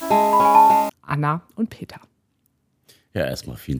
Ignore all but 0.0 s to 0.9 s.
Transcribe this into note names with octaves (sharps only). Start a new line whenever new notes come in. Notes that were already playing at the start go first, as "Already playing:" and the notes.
Already playing: C#4 E4
G#3 A5
B5
C#4
G#5
A5
G#3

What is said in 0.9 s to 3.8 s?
Anna und Peter. Ja, erstmal vielen